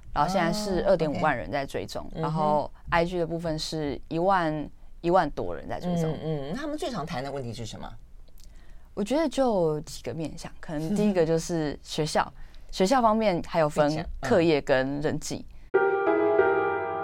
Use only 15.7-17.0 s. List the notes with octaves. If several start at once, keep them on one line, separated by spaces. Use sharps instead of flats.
G4 A#4
E4 G#4
G4 A#4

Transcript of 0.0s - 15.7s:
然后现在是二点五万人在追踪，然后 IG 的部分是一万 一万多人在追踪。嗯，那他们最常谈的问题是什么？我觉得就几个面向，可能第一个就是学校，学校方面还有分课业跟人际。